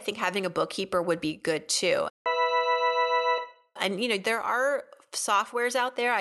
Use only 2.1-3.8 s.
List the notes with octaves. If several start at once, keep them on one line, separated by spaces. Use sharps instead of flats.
B4 E5 B5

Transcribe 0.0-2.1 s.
think having a bookkeeper would be good too.